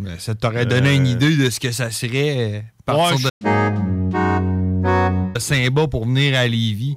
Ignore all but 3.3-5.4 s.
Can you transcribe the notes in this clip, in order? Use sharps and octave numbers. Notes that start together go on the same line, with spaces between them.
G#2 F#3 A#3 D#4 G#4 D#5
F#2
F#2 G#3 D#4 F#4
F#3 B3 F#4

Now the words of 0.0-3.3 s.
Ben, Ça t'aurait donné une Euh, idée de ce que ça serait euh, partir Ouais,